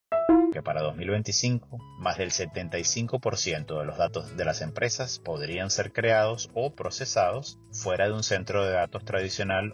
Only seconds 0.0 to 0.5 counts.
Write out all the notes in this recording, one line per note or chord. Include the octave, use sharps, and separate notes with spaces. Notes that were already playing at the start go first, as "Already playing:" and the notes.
E5
E4 F4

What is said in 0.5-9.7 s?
que para 2025 más del 75% de los datos de las empresas podrían ser creados o procesados fuera de un centro de datos tradicional